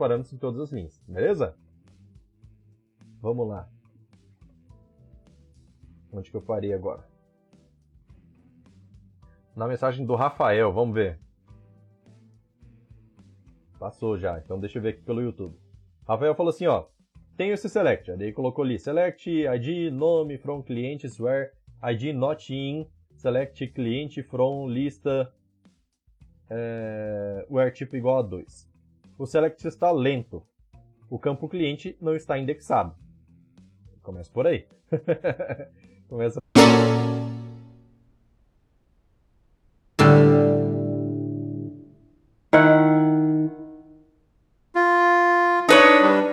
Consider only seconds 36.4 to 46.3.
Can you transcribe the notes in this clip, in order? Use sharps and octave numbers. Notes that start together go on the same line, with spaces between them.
A#2 C#4 F#4 A4 A#4 D5
A2 D3 G3
D#3 E4 F#5
F4
D4 D#4 B4 C#5
G3 D4